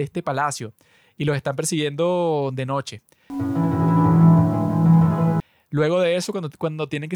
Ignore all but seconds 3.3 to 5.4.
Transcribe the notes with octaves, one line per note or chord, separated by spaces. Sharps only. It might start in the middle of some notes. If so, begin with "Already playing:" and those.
Already playing: B3 C#4
A2
E3 D4
E4
A2 F#4
G#4
E3 E4
D4
A2 F#3
G#3
E3 A3
A2
E3 G#3
A2
E3 F#3
G#3
A2 A3
G#4
E3 B4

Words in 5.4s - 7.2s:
Luego de eso, cuando, cuando tienen que